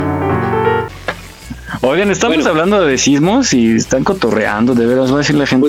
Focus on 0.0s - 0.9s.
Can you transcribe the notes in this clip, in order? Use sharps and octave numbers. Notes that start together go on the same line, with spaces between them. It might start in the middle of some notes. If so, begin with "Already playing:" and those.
Already playing: F#2 D3 F#3 D#4
G4
A#2 F#3 F#4
G4
A4
A#4